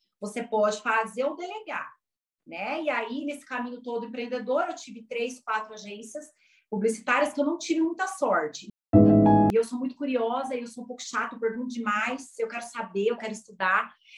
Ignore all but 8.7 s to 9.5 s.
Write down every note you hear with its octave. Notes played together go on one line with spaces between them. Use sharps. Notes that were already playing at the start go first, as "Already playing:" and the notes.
A1 G#2 D#3 G#3 B3 E5
E5
G#5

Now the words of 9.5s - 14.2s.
E eu sou muito curiosa, e eu sou um pouco chata, eu pergunto demais, eu quero saber, eu quero estudar.